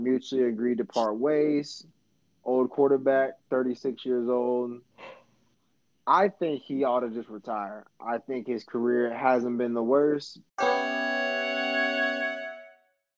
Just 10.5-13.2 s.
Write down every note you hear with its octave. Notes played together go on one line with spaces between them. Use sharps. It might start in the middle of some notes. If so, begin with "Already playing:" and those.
B3 C#4 G4 C#5 E5 F#5